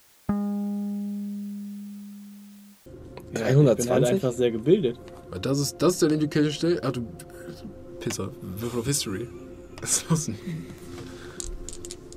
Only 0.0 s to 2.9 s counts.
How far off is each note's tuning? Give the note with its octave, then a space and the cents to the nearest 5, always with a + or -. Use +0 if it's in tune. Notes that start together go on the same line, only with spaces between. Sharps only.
G#3 -35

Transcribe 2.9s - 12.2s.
Ich bin halt 320? einfach sehr gebildet. Das ist, das ist dein Education Stell. Ah, du. Pisser. Würfel auf History. Was ist los denn?